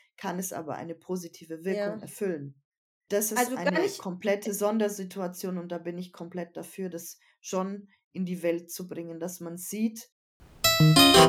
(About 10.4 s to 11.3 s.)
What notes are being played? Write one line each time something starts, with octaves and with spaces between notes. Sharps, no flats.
E5
D#3
C#4 F4 D#5
D#3 E3 C4 G4